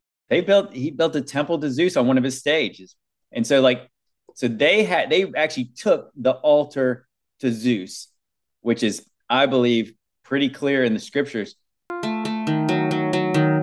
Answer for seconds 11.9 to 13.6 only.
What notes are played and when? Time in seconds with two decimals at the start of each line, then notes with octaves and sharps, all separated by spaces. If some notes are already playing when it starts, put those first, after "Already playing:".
Already playing: F4
12.03 A3
12.25 A3
12.47 D#3
12.69 F#3
12.91 F#3
13.13 F#3
13.34 D#3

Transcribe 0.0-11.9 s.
They built he built a temple to Zeus on one of his stages, and so like so they had they actually took the altar to Zeus, which is I believe pretty clear in the scriptures.